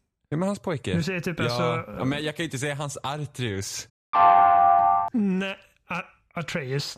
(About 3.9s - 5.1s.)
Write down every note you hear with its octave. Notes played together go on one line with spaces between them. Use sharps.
F5 G5 A5 C6 D6